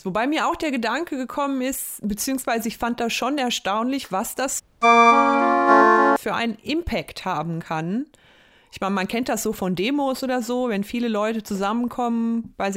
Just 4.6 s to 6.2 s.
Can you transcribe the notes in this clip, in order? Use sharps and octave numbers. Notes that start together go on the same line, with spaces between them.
A#3 D6
C#4
F4
A3
C#4